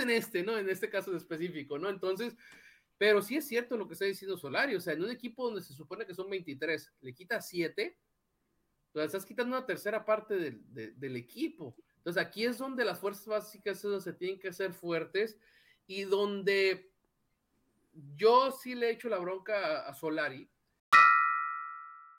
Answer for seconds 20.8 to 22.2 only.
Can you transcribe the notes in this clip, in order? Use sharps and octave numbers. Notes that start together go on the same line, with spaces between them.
D6 E6 F6 A#6 B6 D#7